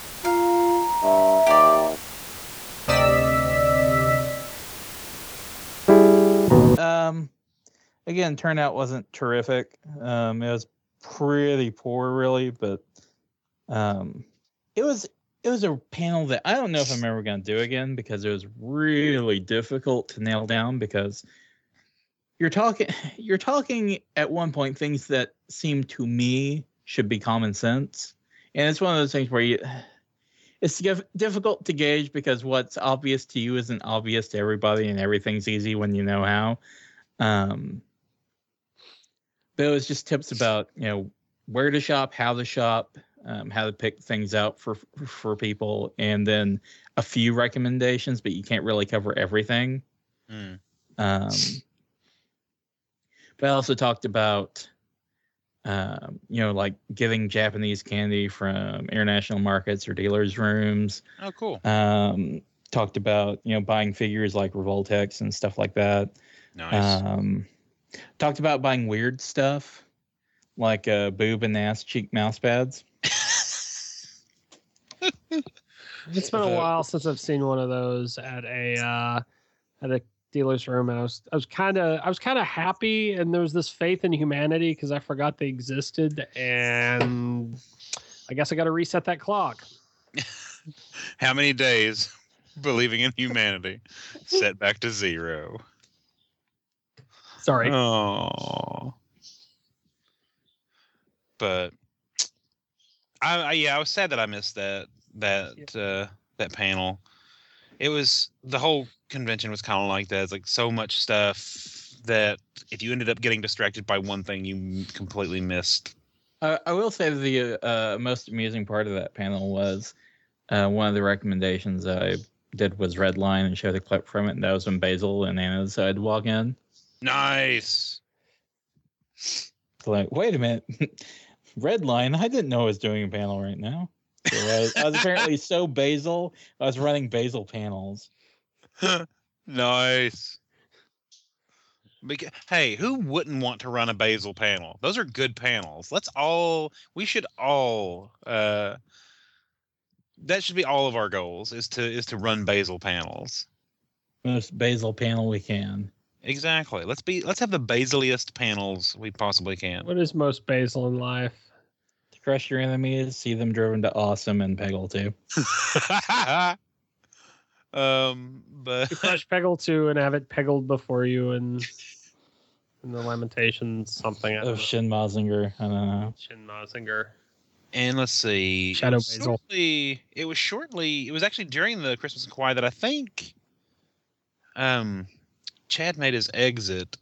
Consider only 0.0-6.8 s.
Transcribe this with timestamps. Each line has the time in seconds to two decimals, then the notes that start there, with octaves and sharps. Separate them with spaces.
0.25 F4 F5 A#5
1.03 G2 E5
1.47 D#2 G4 D5
2.87 D2 C3 D5 D#5 E6 B6
5.88 G3 E4 G#4
6.50 A1 D#2 B2 A#5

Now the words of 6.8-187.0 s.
Um, again, turnout wasn't terrific. Um, it was pretty poor, really, but um, it was it was a panel that I don't know if I'm ever going to do again because it was really difficult to nail down because you're talking you're talking at one point things that seem to me should be common sense, and it's one of those things where you. It's difficult to gauge because what's obvious to you isn't obvious to everybody, and everything's easy when you know how. Um, but it was just tips about you know where to shop, how to shop, um, how to pick things out for for people, and then a few recommendations, but you can't really cover everything. Hmm. Um, but I also talked about, um, you know, like getting Japanese candy from international markets or dealers' rooms. Oh, cool. Um, talked about, you know, buying figures like Revoltech and stuff like that. Nice. Um, talked about buying weird stuff like uh, boob and ass cheek mouse pads. It's been a while since I've seen one of those at a uh, at a dealer's room. And I was I was kind of I was kind of happy, and there was this faith in humanity because I forgot they existed, and I guess I got to reset that clock. How many days believing in humanity set back to zero? Sorry. Oh. But I, I yeah, I was sad that I missed that that uh that panel. It was the whole convention was kind of like that. It's like so much stuff that if you ended up getting distracted by one thing, you completely missed. I, I will say the uh, most amusing part of that panel was uh, one of the recommendations I did was Redline and showed a clip from it, and that was when Basil and Anna decided to walk in. Nice. It's like, wait a minute, Redline, I didn't know I was doing a panel right now. So I, was, I was apparently so Basil, I was running Basil panels. nice. Beca- hey, who wouldn't want to run a basil panel? Those are good panels. Let's all we should all uh that should be all of our goals is to is to run basil panels. Most Basil panel we can. Exactly. Let's be let's have the basiliest panels we possibly can. What is most basil in life? To crush your enemies, see them driven to awesome, and Peggle too. um but You crush Peggle two and have it peggled before you and in the Lamentations something. Of know. Shin Mazinger, I don't know. Shin Mazinger. And let's see. Shadow it was Basil. Shortly, it was shortly. It was actually during the Christmas Inquiry that I think, um, Chad made his exit.